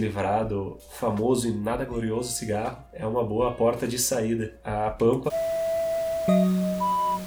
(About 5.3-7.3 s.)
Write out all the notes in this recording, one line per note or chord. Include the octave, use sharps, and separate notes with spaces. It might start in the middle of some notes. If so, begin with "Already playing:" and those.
E5
F#3 D#5
B5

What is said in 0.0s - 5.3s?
livrar do famoso e nada glorioso cigarro é uma boa porta de saída. A Pampa